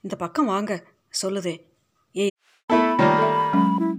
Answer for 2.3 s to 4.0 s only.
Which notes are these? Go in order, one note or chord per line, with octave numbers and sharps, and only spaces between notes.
A3 B3 E4 A4 B5
D#3 G3 A3 A#3 F4 C#5
A4 E5
F#3 G#3 C#4
E4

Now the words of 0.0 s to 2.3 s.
இந்த பக்கம் வாங்க சொல்லுதே. ஏய்